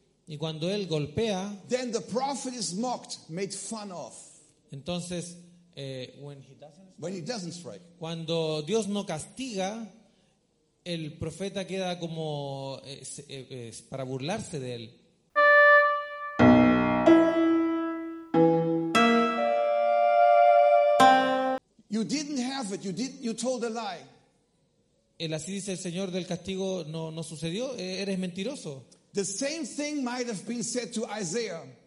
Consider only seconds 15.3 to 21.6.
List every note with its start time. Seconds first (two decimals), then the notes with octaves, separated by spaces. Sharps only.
15.37 D5
16.39 B1
17.06 E4
18.34 E3
18.95 A#3 E5
19.38 D5 F5
21.00 C4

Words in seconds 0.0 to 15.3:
y cuando él golpea, then the prophet is mocked, made fun of. entonces, eh, when he doesn't- When he doesn't strike. cuando Dios no castiga, el profeta queda como eh, para burlarse de él.